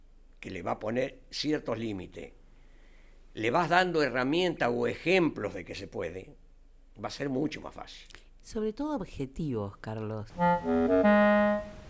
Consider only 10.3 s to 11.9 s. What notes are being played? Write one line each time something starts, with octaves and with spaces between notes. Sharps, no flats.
F3
E2
F#2
G#3